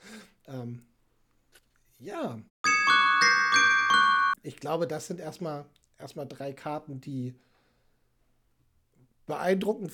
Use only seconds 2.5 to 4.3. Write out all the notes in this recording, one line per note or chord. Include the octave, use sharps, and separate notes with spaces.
D#6 G#6 C#7 E7
C#6 D6 F#6
G6 A#6 C7
D6 G6 D7
C#6 F#6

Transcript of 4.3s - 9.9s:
ich glaube, das sind erstmal erstmal drei Karten, die beeindruckend